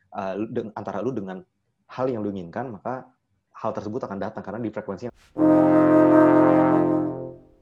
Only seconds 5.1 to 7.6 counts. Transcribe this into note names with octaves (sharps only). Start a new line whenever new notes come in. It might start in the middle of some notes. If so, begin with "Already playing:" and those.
F2 C3 D#4